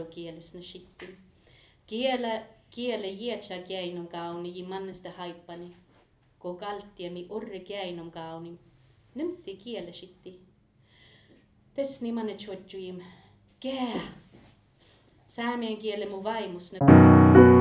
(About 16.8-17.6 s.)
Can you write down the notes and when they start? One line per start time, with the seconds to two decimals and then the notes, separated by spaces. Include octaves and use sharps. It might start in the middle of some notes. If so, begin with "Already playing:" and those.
16.81 C#3
16.88 F#2 B2 D#3
17.35 B3 F#4